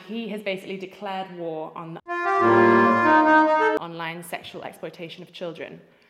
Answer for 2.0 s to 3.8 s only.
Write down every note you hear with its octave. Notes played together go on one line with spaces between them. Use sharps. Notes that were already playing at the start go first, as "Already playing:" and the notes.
F4
G4
A2 G3 A#3 F4
D#4
D#4
D#4
A4